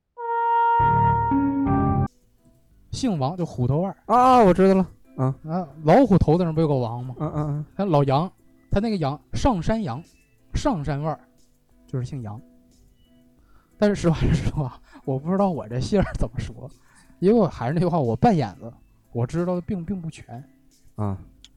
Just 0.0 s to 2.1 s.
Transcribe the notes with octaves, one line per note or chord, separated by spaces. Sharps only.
A#4
D1
C#4
F1 C#2 G2 G4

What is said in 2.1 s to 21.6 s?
姓王就虎头腕儿啊，我知道了。啊，老虎头子上不有个王吗？嗯嗯看老杨，他那个杨上山杨，上山腕儿，就是姓杨。但是实话实说啊， 我不知道我这姓儿怎么说，因为我还是那句话，我扮演子，我知道的并并不全。嗯啊，